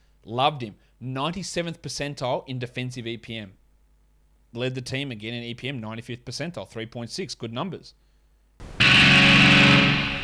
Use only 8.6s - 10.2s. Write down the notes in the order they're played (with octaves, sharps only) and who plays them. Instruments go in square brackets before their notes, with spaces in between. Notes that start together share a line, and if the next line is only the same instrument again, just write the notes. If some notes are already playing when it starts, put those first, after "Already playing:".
[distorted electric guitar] C#2 F#3